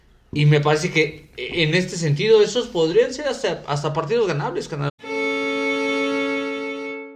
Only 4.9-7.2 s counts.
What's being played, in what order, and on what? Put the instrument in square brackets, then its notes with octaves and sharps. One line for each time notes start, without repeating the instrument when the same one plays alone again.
[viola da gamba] C#4 A4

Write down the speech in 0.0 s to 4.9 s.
Y me parece que en este sentido esos podrían ser hasta, hasta partidos ganables, canal.